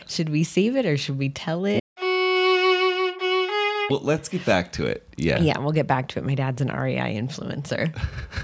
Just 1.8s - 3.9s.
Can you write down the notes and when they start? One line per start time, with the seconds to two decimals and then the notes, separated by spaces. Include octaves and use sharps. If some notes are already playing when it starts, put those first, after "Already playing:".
1.99 F#4
3.21 F#4
3.51 G#4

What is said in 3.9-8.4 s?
Well, let's get back to it. Yeah. yeah, we'll get back to it. My dad's an REI influencer,